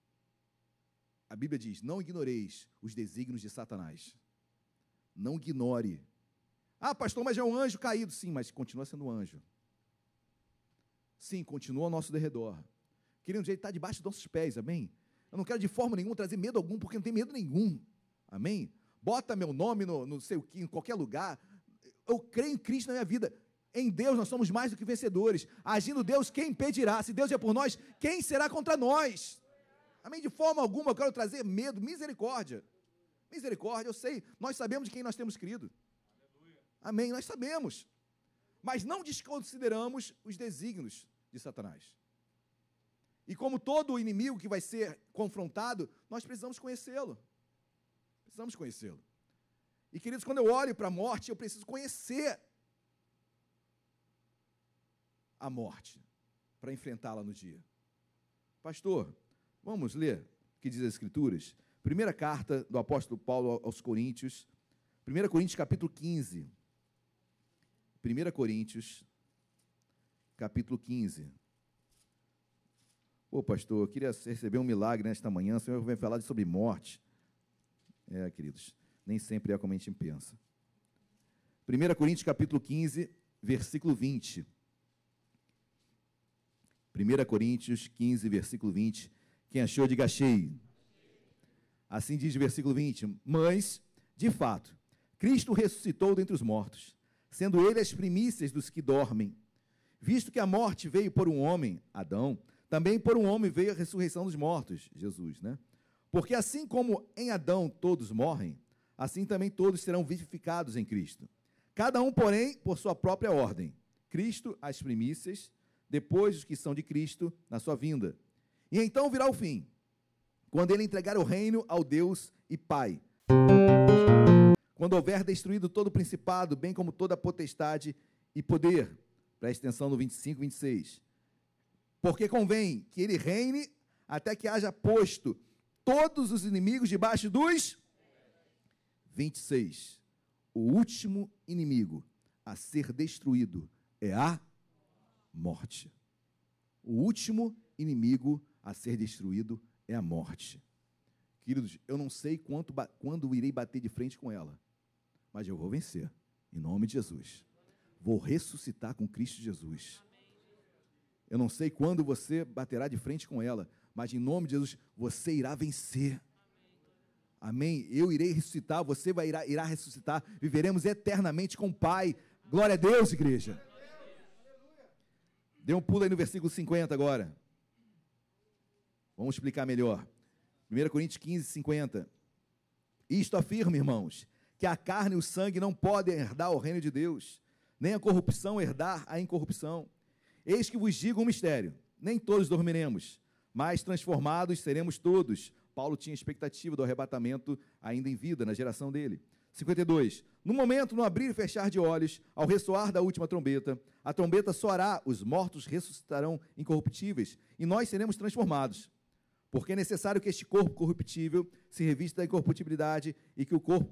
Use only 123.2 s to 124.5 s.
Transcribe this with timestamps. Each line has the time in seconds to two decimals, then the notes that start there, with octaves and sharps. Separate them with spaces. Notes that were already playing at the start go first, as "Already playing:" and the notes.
123.30 C3
123.49 G3
123.68 C3
123.88 G#3
124.07 A#2
124.27 F3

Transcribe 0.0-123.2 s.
A Bíblia diz: não ignoreis os desígnios de Satanás. Não ignore. Ah, pastor, mas é um anjo caído. Sim, mas continua sendo um anjo. Sim, continua ao nosso derredor. Querido, ele está debaixo dos nossos pés, amém? Eu não quero de forma nenhuma trazer medo algum, porque não tem medo nenhum. Amém? Bota meu nome no, no sei o que, em qualquer lugar. Eu creio em Cristo na minha vida. Em Deus nós somos mais do que vencedores. Agindo Deus, quem impedirá? Se Deus é por nós, quem será contra nós? Amém? De forma alguma eu quero trazer medo, misericórdia. Misericórdia, eu sei, nós sabemos de quem nós temos crido. Amém, nós sabemos. Mas não desconsideramos os desígnios de Satanás. E como todo inimigo que vai ser confrontado, nós precisamos conhecê-lo. Precisamos conhecê-lo. E queridos, quando eu olho para a morte, eu preciso conhecer a morte para enfrentá-la no dia. Pastor, vamos ler o que diz as Escrituras? Primeira carta do apóstolo Paulo aos Coríntios, 1 Coríntios capítulo 15. 1 Coríntios, capítulo 15. Ô, pastor, eu queria receber um milagre nesta manhã, o senhor vem falar sobre morte. É, queridos, nem sempre é como a gente pensa. 1 Coríntios, capítulo 15, versículo 20. 1 Coríntios 15, versículo 20. Quem achou, diga cheio. Assim diz o versículo 20: Mas, de fato, Cristo ressuscitou dentre os mortos, sendo ele as primícias dos que dormem. Visto que a morte veio por um homem, Adão, também por um homem veio a ressurreição dos mortos, Jesus, né? Porque assim como em Adão todos morrem, assim também todos serão vivificados em Cristo. Cada um, porém, por sua própria ordem. Cristo, as primícias, depois os que são de Cristo, na sua vinda. E então virá o fim, quando ele entregar o reino ao Deus e Pai,